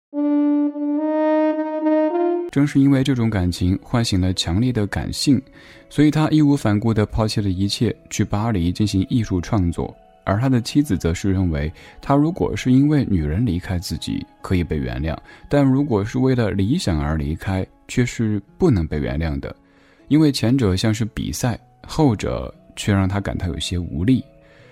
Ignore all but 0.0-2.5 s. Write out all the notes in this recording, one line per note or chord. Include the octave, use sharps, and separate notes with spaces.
D4
D4
D#4
D#4
D#4
F4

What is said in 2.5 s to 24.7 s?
正是因为这种感情唤醒了强烈的感性，所以他义无反顾地抛弃了一切，去巴黎进行艺术创作。而他的妻子则是认为，他如果是因为女人离开自己，可以被原谅；但如果是为了理想而离开，却是不能被原谅的，因为前者像是比赛，后者却让他感到有些无力。